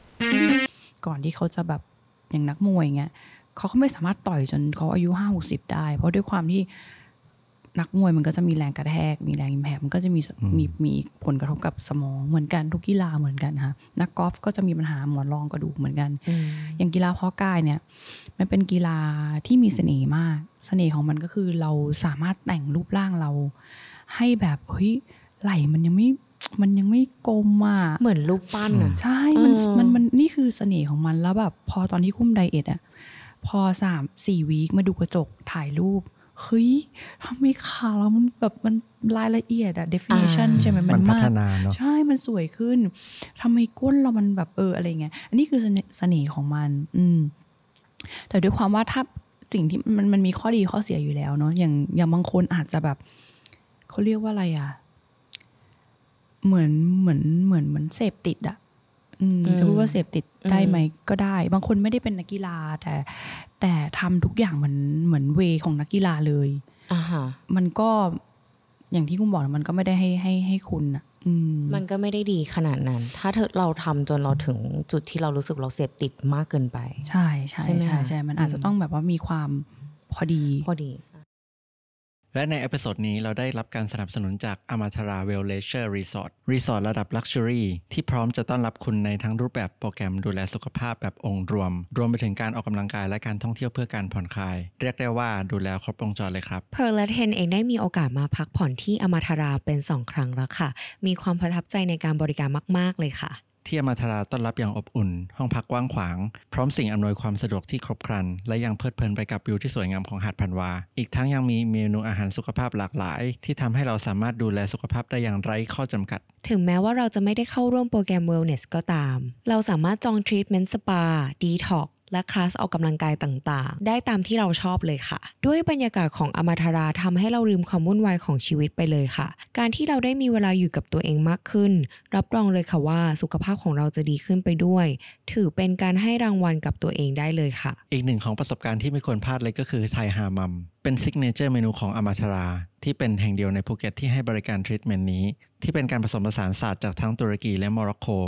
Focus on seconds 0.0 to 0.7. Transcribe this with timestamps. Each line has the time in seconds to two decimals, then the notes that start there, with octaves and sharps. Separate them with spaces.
0.21 A#3
0.31 G#3 C4
0.40 D#4
0.49 C4 C#4